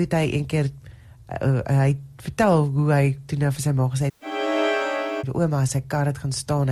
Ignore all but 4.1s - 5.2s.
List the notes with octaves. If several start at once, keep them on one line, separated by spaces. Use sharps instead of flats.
D4 D#4 G#4 C#5 E5 G5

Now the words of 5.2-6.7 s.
het ouma sy kar het gaan staan